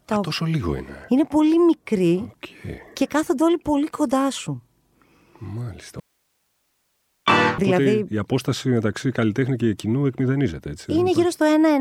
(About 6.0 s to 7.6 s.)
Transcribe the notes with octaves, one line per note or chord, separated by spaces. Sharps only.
G2 A#2 D#3 B4 A5 D6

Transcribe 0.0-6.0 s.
Τα... τόσο λίγο είναι. Είναι πολύ μικρή και κάθονται όλοι πολύ κοντά σου. Μάλιστα.